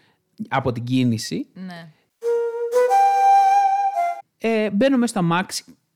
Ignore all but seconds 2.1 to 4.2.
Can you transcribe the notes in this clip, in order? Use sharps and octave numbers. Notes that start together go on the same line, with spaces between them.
A#4
B4
G5
F5